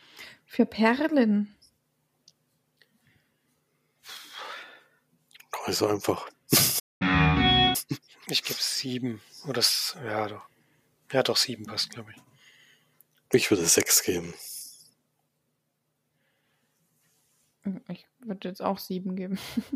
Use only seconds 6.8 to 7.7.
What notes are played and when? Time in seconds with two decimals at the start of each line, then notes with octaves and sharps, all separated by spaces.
7.02 F#2
7.14 D#2
7.37 B1 A#3 C4 F#4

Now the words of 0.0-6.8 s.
Für Perlen? Also einfach.